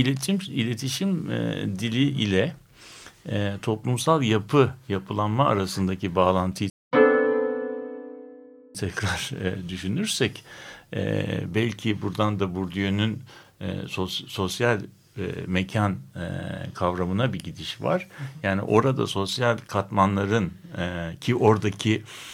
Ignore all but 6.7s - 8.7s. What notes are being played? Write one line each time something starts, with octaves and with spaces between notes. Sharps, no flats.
B3 C4 D4 A4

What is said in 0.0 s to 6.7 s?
iletişim iletişim e, dili ile e, toplumsal yapı yapılanma arasındaki bağlantıyı